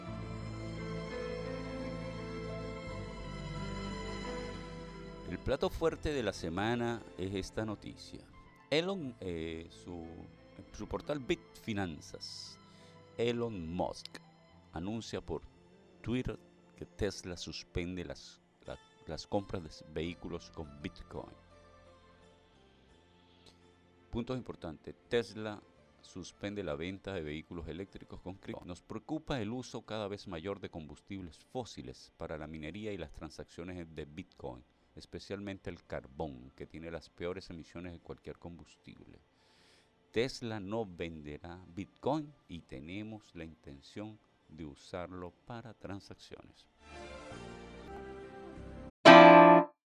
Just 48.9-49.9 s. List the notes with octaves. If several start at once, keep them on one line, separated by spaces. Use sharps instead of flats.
F3 C4 D4 E4 F4